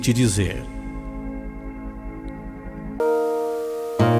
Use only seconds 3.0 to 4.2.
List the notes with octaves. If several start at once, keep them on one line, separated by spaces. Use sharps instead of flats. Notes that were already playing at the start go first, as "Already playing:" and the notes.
Already playing: A#3 D#4 A#4 F5
A#2 D#4 A#4 C#5 F5